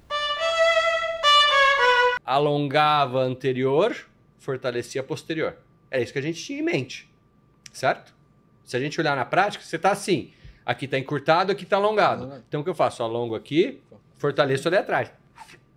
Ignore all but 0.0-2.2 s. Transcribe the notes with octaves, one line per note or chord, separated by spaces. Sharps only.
D5
E5
D5
C#5
B4